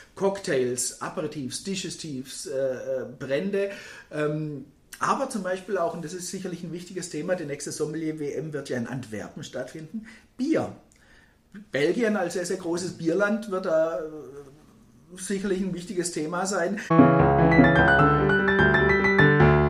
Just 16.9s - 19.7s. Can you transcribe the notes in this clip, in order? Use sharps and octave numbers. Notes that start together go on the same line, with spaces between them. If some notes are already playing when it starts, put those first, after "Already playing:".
Already playing: E3 C#6
C#3
C#2
E3
B6
C#3
A6
C#2 G6
F#6
D3 E6
G3
F#6
G3
A6
D2 G6
G3 A6
B6
G3 B6
D3 A6
D2